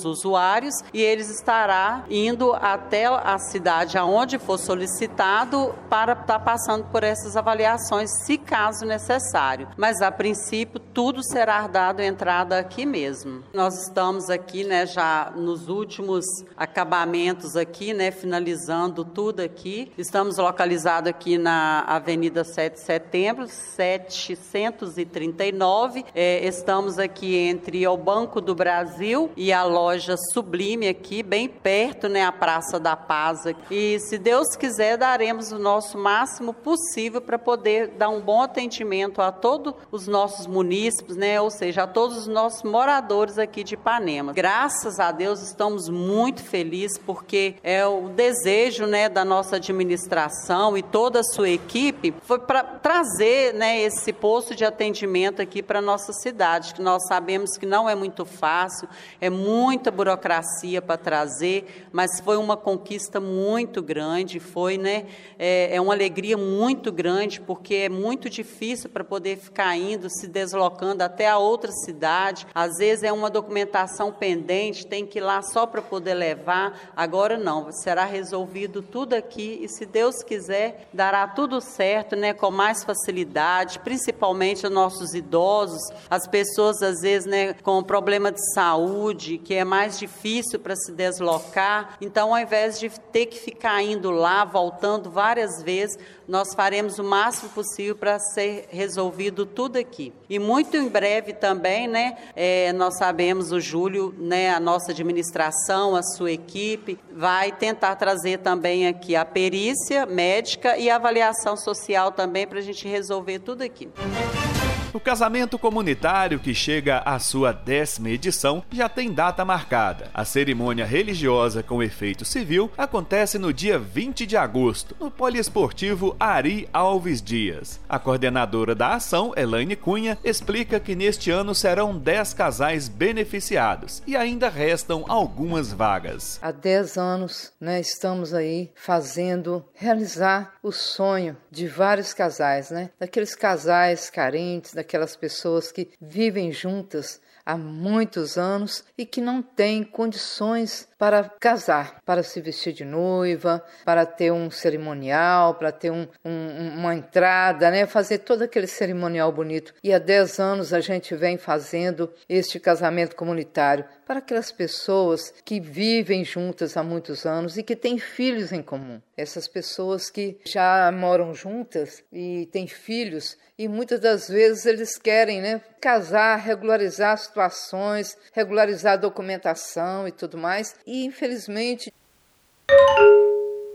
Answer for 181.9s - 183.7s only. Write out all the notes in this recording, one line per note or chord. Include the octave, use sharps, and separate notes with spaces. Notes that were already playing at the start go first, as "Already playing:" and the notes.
C#5
C6
A5
G#4